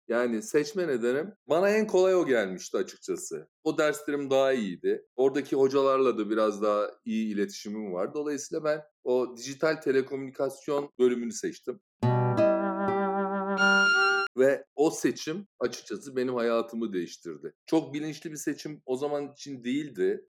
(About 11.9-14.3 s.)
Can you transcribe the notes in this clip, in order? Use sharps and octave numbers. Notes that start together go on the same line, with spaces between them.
B2 G3
E4 D#5
G4
G3 F6
G4